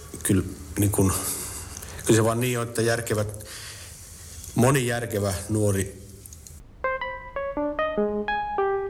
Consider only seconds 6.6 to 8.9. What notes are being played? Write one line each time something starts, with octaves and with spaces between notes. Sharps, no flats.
C5
B5
C#5
D4
D#5
G#3
G#5
G4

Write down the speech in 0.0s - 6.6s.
kyllä, niin kun, kyllä se vaan niin on, että järkevät, moni järkevä nuori